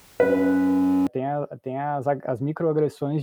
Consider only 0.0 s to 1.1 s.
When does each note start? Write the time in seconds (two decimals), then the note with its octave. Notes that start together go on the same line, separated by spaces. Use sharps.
0.20 F#2 B4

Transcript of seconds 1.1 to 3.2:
tem, a, tem as, as microagressões